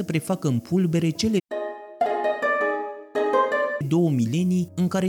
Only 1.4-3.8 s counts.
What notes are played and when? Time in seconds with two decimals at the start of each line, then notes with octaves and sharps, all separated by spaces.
1.51 F4 G#4 D#5
2.01 F5
2.05 G#4 D#5
2.09 F4
2.24 D#5
2.42 D5
2.61 D#4 G#4
3.15 D#4 G#4 D#5
3.33 C5
3.52 D5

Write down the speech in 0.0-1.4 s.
prefacă în pulbere cele